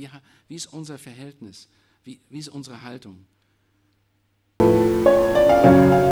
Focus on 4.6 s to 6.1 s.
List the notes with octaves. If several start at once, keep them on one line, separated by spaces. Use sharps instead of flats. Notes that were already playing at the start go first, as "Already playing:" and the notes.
Already playing: A2 F3 A3 B4
C#5
D5
F5
F#2 C#3 F#3 C#4 F5
F5